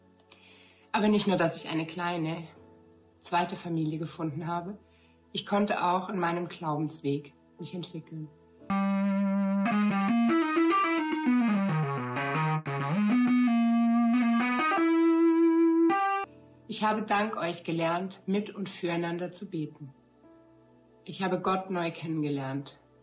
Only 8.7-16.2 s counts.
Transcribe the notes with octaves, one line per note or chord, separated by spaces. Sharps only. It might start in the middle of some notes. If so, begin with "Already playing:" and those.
Already playing: G3
A#3
G#3
G3
A#3
E4
D#4
E4
G4
E4
D#4
D#4
B3
A#3
G#3
G3
D#3
C#3
B2
C#3
D#3
C#3
C#3
G#3
B3
B3
A#3
B3
A#3
B3
D#4
G4
E4
G4